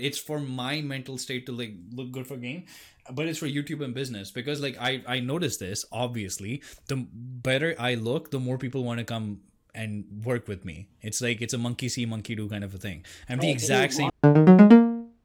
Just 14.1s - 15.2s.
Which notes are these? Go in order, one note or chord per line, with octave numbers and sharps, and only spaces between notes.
D3
D#3
F#3
G#3
A#3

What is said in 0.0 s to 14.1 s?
It's for my mental state to like look good for game, but it's for YouTube and business because like I I noticed this obviously. The better I look, the more people want to come. And work with me. It's like it's a monkey see, monkey do kind of a thing. I'm the Oh, exact same.